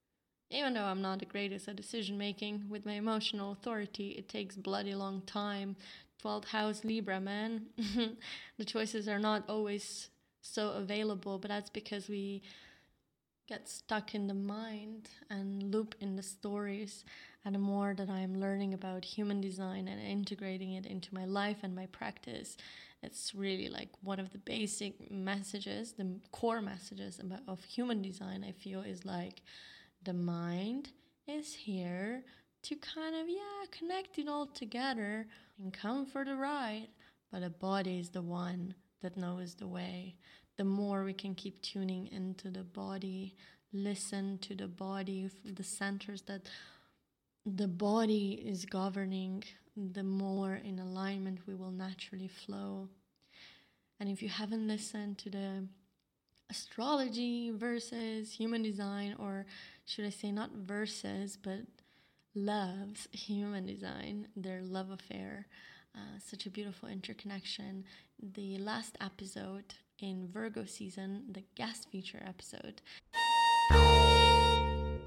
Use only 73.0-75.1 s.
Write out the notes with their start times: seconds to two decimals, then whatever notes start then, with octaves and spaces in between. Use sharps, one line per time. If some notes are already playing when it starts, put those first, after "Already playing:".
73.15 A#5
73.70 D2 A#4 A#5